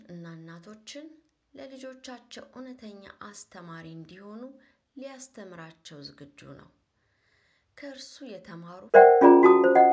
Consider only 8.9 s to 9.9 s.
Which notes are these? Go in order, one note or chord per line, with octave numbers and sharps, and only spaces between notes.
A#4 C5 D5 E5 F#5 G5
C#4 F4 G#4 D5 A#5
F#4 A5 D#6
C5
D#5 F#5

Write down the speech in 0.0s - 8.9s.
እና እናቶችን ለልጆቻቸው እውነተኛ አስተማሪ እንዲሆኑ ሊያስተምራቸው ዝግጁ ነው። ከእርሱ የተማሩ